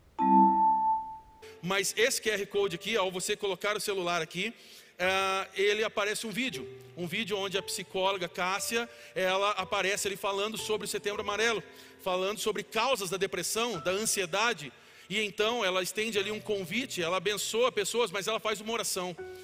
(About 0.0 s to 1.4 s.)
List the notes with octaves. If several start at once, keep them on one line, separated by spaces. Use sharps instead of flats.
G3 C4 E4 A5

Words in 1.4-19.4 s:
Mas esse QR Code aqui, ao você colocar o celular aqui, é, ele aparece um vídeo, um vídeo onde a psicóloga Cássia, ela aparece ali falando sobre o Setembro Amarelo, falando sobre causas da depressão, da ansiedade, e então ela estende ali um convite, ela abençoa pessoas, mas ela faz uma oração.